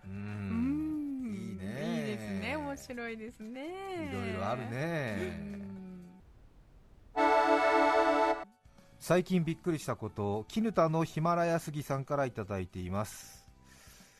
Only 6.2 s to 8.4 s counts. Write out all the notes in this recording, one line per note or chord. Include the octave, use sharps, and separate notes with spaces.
D4 E4 A4 E5 F#5 A5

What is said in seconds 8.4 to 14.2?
最近びっくりしたことを絹田のヒマラヤ杉さんからいただいています